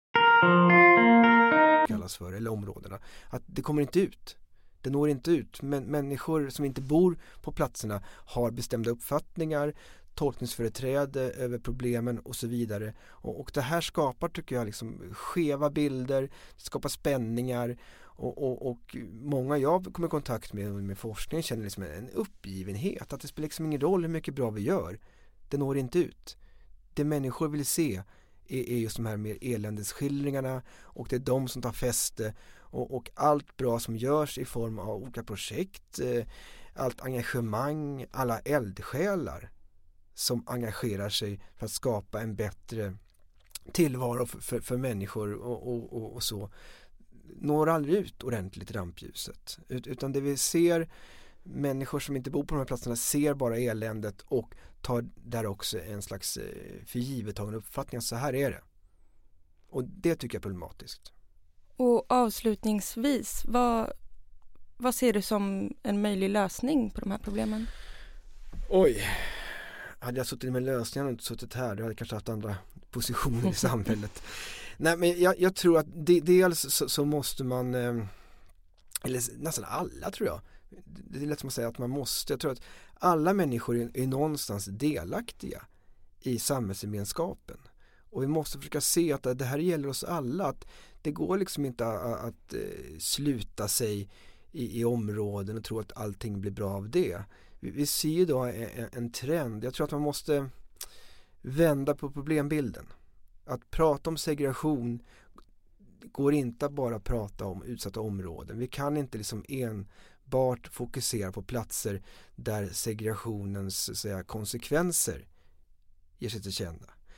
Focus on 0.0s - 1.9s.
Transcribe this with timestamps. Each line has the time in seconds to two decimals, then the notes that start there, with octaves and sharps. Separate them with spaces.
0.16 A#4
0.43 F3
0.70 F4
0.97 A#3
1.24 A#4
1.52 D#4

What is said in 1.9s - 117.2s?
kallas för, eller områdena. Att det kommer inte ut. Det når inte ut. Men människor som inte bor på platserna har bestämda uppfattningar, tolkningsföreträde över problemen och så vidare. Och, och det här skapar tycker jag liksom skeva bilder, det skapar spänningar och, och, och många jag kommer i kontakt med med forskning känner liksom en uppgivenhet. Att det spelar liksom ingen roll hur mycket bra vi gör. Det når inte ut. Det människor vill se är, är just de här mer eländesskildringarna och det är de som tar fäste och, och allt bra som görs i form av olika projekt, eh, allt engagemang, alla eldsjälar som engagerar sig för att skapa en bättre tillvaro för, för, för människor och, och, och, och, så når aldrig ut ordentligt i rampljuset. Ut, utan det vi ser människor som inte bor på de här platserna ser bara eländet och tar där också en slags eh, förgivettagen uppfattning att så här är det. Och det tycker jag är problematiskt. Och avslutningsvis, vad, vad ser du som en möjlig lösning på de här problemen? Oj, hade jag suttit med lösningen och inte suttit här, då hade jag kanske haft andra positioner i samhället. Nej men jag, jag, tror att de, dels så, så måste man, eh, eller nästan alla tror jag, det är lätt som att säga att man måste, jag tror att alla människor är, är någonstans delaktiga i samhällsgemenskapen. Och vi måste försöka se att det här gäller oss alla, att det går liksom inte att, att eh, sluta sig i, i, områden och tro att allting blir bra av det. Vi, vi ser ju då en, en, trend, jag tror att man måste vända på problembilden. Att prata om segregation går inte att bara prata om utsatta områden. Vi kan inte liksom enbart fokusera på platser där segregationens säga, konsekvenser ger sig till känna.